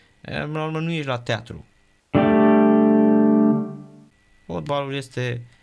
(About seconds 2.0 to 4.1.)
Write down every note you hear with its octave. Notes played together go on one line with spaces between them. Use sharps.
D3 G3 A3 G4 D5